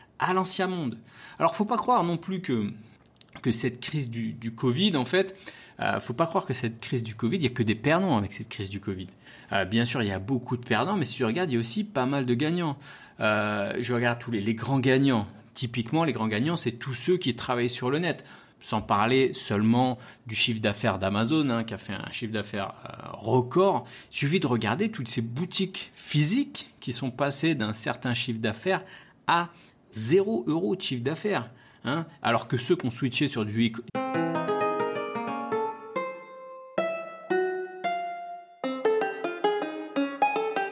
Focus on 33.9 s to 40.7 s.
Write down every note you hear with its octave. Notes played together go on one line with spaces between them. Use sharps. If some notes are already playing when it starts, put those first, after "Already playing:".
C4
E3
D#4
G#4
D#5
A#4
D5
A#3
C#4
A4
C5
E5
F#4
F5
C4
A4
G4
F4
G#4
D#4
C#4
G#5
A4
G4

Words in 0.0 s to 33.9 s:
à l'ancien monde. Alors faut pas croire non plus que cette crise du, Covid, en fait, euh, faut pas croire que cette crise du Covid, il y a que des perdants avec cette crise du Covid. Euh, bien sûr, il y a beaucoup de perdants, mais si tu regardes, il y a aussi pas mal de gagnants. Euh, je regarde tous les grands gagnants. Typiquement, les grands gagnants, c'est tous ceux qui travaillent sur le net sans parler seulement du chiffre d'affaires d'Amazon, hein, qui a fait un chiffre d'affaires euh, record. Il suffit de regarder toutes ces boutiques physiques qui sont passées d'un certain chiffre d'affaires à 0 euros de chiffre d'affaires. Hein, alors que ceux qui ont switché sur du